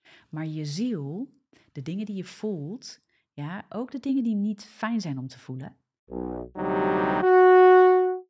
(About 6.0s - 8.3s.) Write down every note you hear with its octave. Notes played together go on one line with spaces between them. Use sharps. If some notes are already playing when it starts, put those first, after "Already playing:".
B1
D2 C3 F#3 G3 D#4 G4
F#4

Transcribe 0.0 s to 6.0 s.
Maar je ziel, de dingen die je voelt, ja, ook de dingen die niet fijn zijn om te voelen.